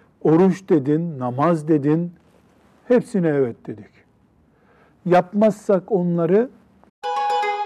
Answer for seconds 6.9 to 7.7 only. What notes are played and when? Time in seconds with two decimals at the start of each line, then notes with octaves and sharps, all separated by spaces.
7.03 B4 G#5
7.16 C#5
7.30 B4
7.43 G#4